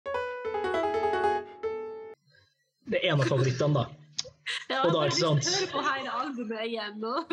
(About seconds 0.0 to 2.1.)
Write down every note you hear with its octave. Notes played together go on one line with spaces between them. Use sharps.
C#5
B4
A4
G#4
F#4
E4
G#4
A4
G#4
F#4
G#4
A4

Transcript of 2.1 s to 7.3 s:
det er en av favorittene, da. Ja, og da, ikke sant? høre på hele albumet igjen nå.